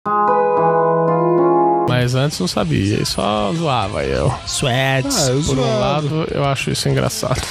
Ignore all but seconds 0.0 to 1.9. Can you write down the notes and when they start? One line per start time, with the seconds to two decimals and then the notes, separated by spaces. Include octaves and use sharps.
0.06 G#3
0.27 B4
0.57 E3
1.08 F4
1.38 C#4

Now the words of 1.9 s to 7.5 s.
Mas antes não sabia, e só zoava eu. Suede. Ah, eu Por um lado, eu acho isso engraçado.